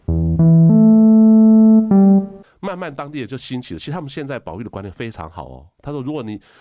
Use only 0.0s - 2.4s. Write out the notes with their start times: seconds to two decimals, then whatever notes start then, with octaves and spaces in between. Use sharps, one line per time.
0.08 E2
0.39 E3
0.69 A3
1.91 G3